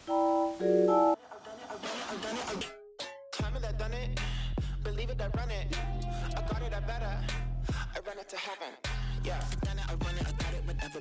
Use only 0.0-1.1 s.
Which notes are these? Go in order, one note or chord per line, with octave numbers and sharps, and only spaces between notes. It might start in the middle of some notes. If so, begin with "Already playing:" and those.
E4 D5 G5 A#5 B5
F#3 F4 F#4 G#4 A#4 D5
E4 D5 F#5 G#5 A5 E6